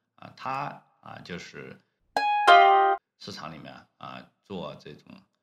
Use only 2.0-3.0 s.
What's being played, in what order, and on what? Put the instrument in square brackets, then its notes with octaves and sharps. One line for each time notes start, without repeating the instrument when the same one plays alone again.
[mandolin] G#5
F4 G4 D#5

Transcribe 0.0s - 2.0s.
啊，它啊就是。